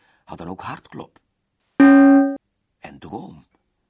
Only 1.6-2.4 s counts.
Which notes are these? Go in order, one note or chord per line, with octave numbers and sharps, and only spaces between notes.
C#4